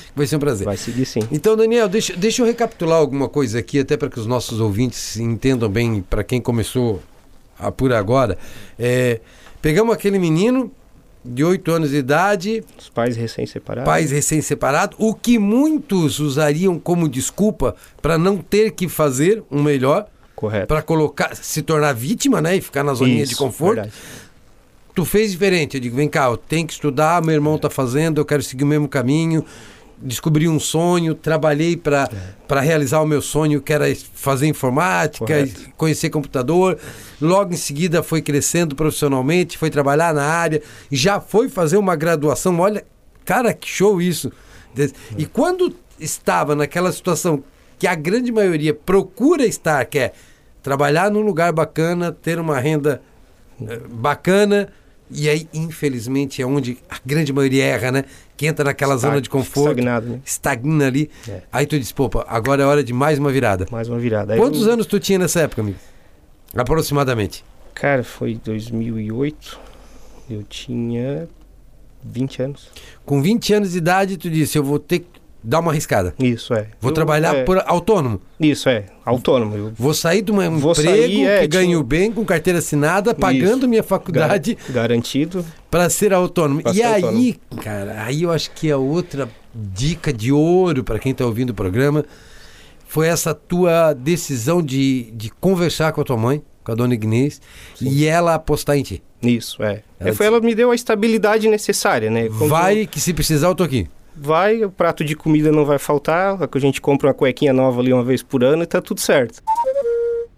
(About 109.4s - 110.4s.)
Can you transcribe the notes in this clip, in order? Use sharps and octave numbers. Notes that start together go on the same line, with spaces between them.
A5
A#5
C5
C#5
A#4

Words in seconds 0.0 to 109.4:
Vai ser um prazer. Vai seguir sim. Então, Daniel, deixa, deixa eu recapitular alguma coisa aqui, até para que os nossos ouvintes entendam bem, para quem começou a por agora. É, pegamos aquele menino de 8 anos de idade, Os pais recém-separados. pais recém-separados, o que muitos usariam como desculpa para não ter que fazer um melhor, Correto. para colocar, se tornar vítima, né, e ficar na zoninha de Isso, conforto. verdade. Tu fez diferente. Eu digo, vem cá, eu tenho que estudar, meu irmão tá fazendo, eu quero seguir o mesmo caminho. Descobri um sonho, trabalhei para para realizar o meu sonho, que era fazer informática, Correto. conhecer computador. Logo em seguida foi crescendo profissionalmente, foi trabalhar na área, já foi fazer uma graduação. Olha, cara, que show isso. E quando estava naquela situação que a grande maioria procura estar, que é trabalhar num lugar bacana, ter uma renda eh, bacana, e aí, infelizmente, é onde a grande maioria erra, né? Que entra naquela Está- zona de conforto, Estagnado, né? estagna ali. É. Aí tu diz, pô, agora é hora de mais uma virada. Mais uma virada. Aí Quantos eu- anos tu tinha nessa época, amigo? Aproximadamente. Cara, foi 2008. Eu tinha 20 anos. Com 20 anos de idade, tu disse, eu vou ter que dar uma arriscada. Isso, é. Vou Eu- trabalhar é, por autônomo. Isso, é. Autônomo. Eu Vou sair de um Vou emprego sair, é, que tinha- ganho bem, com carteira assinada, pagando minha faculdade gar- garantido. para ser autônomo. Pra e ser aí, autônomo. cara, aí eu acho que a outra dica de ouro para quem está ouvindo o programa foi essa tua decisão de, de conversar com a tua mãe, com a dona Ignez, e ela apostar em ti. Isso, é. Ela É, foi, ela me deu a estabilidade necessária, né? Vai que se precisar eu tô aqui. Vai, o prato de comida não vai faltar. A gente compra uma cuequinha nova ali uma vez por ano e tá tudo certo.